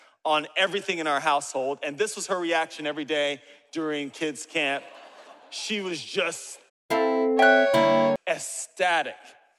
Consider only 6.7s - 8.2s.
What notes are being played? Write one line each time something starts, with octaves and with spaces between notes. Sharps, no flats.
C4 E4 A4 F5
C#5 E5 G5 F#6
D3 G3 A#3 E4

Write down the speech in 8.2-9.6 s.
ecstatic.